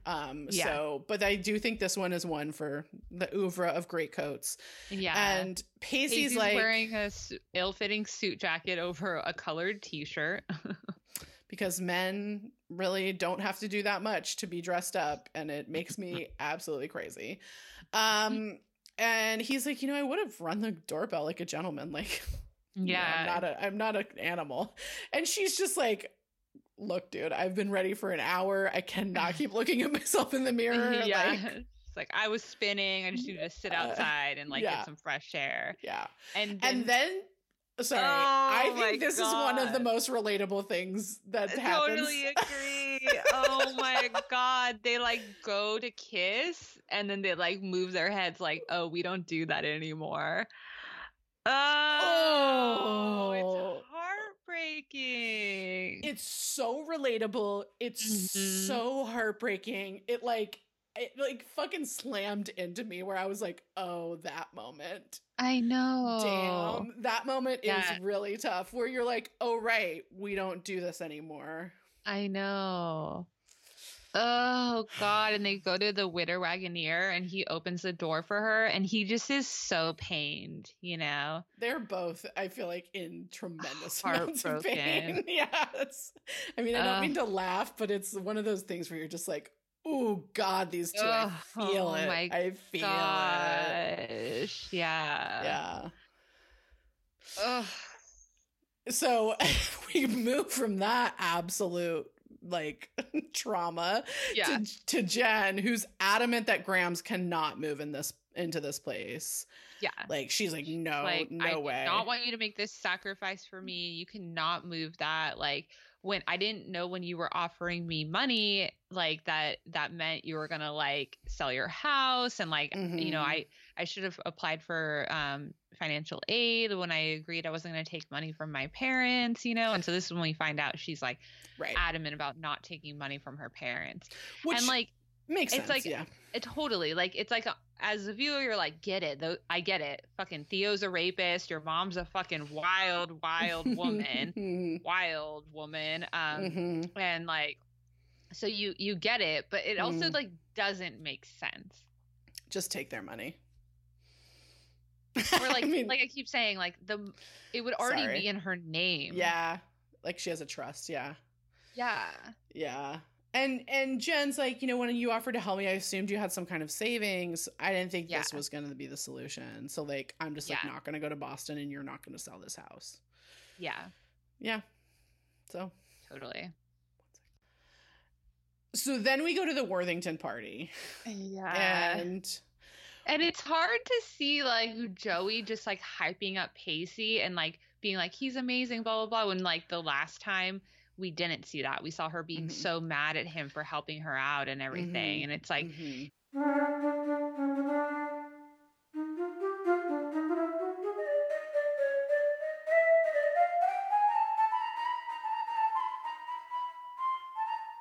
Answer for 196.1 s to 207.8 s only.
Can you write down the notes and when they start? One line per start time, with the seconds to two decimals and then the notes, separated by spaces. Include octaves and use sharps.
196.33 C#4
196.40 D4
196.48 C#4
196.56 D4
196.81 D4
197.04 D4
197.35 C#4
197.55 C#4
197.67 D4
198.94 D#4
199.16 F4
199.40 G4
199.65 F4
199.88 D4
200.12 D#4
200.28 F4
200.35 E4
200.59 F#4
200.83 G#4
200.98 D#5
201.06 D5
201.30 D#5
201.54 D5
201.78 C#5
202.09 D5
202.41 D#5
202.67 D#5
202.72 E5
203.04 D#5
203.13 D5
203.23 D#5
203.35 F5
203.61 F#5
203.67 G5
203.90 G#5
204.08 A#5
204.15 A5
204.37 A5
204.52 B5
204.61 A#5
204.76 A#5
204.85 B5
205.09 A#5
205.23 A5
205.33 A#5
205.47 A#5
205.56 A5
205.75 C6
205.80 B5
206.04 A#5
206.27 B5
206.51 B5
206.98 C6
207.36 A5
207.46 A#5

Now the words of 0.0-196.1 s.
Um, yeah. so but I do think this one is one for the oeuvre of great coats. Yeah, and Pacey's, Pacey's like wearing a ill-fitting suit jacket over a colored T-shirt. because men really don't have to do that much to be dressed up and it makes me absolutely crazy. Um and he's like, you know, I would have run the doorbell like a gentleman like yeah. I'm not a I'm not an animal. And she's just like look, dude, I've been ready for an hour. I cannot keep looking at myself in the mirror. yeah. Like, it's like I was spinning. I just needed to sit uh, outside and like yeah. get some fresh air. Yeah. And then, and then Sorry, oh, I think this God. is one of the most relatable things that I happens. Totally agree. oh my God, they like go to kiss and then they like move their heads like, oh, we don't do that anymore. Oh, oh. it's heartbreaking. It's so relatable. It's mm-hmm. so heartbreaking. It like it like fucking slammed into me where I was like, oh, that moment. I know. Damn. That moment yeah. is really tough where you're like, oh, right, we don't do this anymore. I know. Oh God! And they go to the widow wagoneer, and he opens the door for her, and he just is so pained. You know, they're both. I feel like in tremendous amounts of pain. yeah, I mean, I don't uh, mean to laugh, but it's one of those things where you're just like, Oh God, these two! Oh, I feel it. I feel gosh. it. Yeah, yeah. Ugh. So we move from that absolute like trauma yeah. to, to Jen, who's adamant that Grams cannot move in this into this place. Yeah. Like she's like, no, like, no I way. I don't want you to make this sacrifice for me. You cannot move that. Like when I didn't know when you were offering me money, like that that meant you were gonna like sell your house and like mm-hmm. you know, mm-hmm. I I should have applied for um financial aid when I agreed I wasn't gonna take money from my parents, you know? And so this is when we find out she's like right. adamant about not taking money from her parents. Which and like makes it's sense, like yeah. it totally like it's like a, as a viewer, you're like, get it. Though I get it. Fucking Theo's a rapist. Your mom's a fucking wild, wild woman. wild woman. Um mm-hmm. and like so you you get it, but it also mm. like doesn't make sense. Just take their money. or like I mean, like I keep saying, like the it would already sorry. be in her name. Yeah. Like she has a trust, yeah. Yeah. Yeah. And and Jen's like, you know, when you offered to help me, I assumed you had some kind of savings. I didn't think yeah. this was going to be the solution. So like, I'm just like not going to go to Boston, and you're not going to sell this house. Yeah. Yeah. So totally. So then we go to the Worthington party. Yeah. And and it's hard to see like Joey just like hyping up Pacey and like being like he's amazing, blah blah blah. When like the last time we didn't see that. We saw her being mm-hmm. so mad at him for helping her out and everything. Mm-hmm. And it's like, mm-hmm.